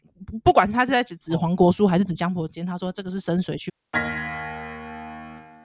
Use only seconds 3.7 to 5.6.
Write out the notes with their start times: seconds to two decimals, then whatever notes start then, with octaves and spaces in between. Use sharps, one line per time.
3.93 D#2 F6 G#6 A#6 B6